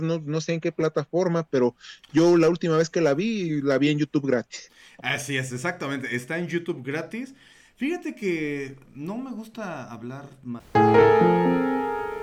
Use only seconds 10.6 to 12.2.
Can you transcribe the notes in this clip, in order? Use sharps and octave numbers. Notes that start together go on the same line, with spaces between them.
A2 G#4
A#4
A3 A4
F3
C4